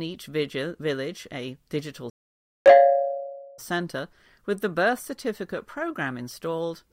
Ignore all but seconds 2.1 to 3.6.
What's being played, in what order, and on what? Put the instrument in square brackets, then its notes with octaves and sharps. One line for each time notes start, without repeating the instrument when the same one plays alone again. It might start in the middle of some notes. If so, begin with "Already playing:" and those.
[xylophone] C#5 D5 F5